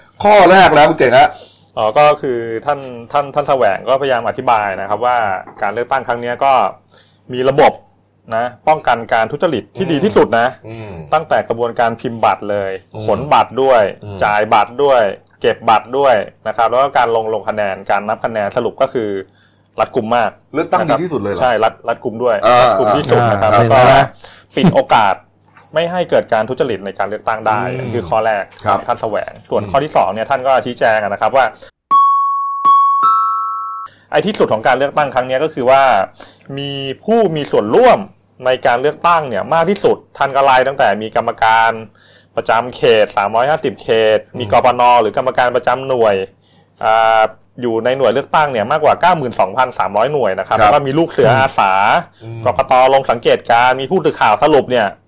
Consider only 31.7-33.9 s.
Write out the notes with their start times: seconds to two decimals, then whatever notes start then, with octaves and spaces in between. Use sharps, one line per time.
31.91 C#6
32.65 C#6
33.03 E6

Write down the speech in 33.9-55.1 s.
ไอ้ที่สุดของการเลือกตั้งครั้งเนี้ยก็คือว่ามีผู้มีส่วนร่วมในการเลือกตั้งเนี่ยมากที่สุดท่านก็ไล่ตั้งแต่มีกรรมการประจำเขต 350 เข ต มีกปนหรือกรรมการประจำหน่วยอ่าอยู่ในหน่วยเลือกตั้งเนี่ยมากกว่า 92,300 หน่วยนะครับครับแล้วก็มีลูกเสืออาสา อืมกกตลงสังเกตการณ์มีผู้สื่อข่าวสรุปเนี่ย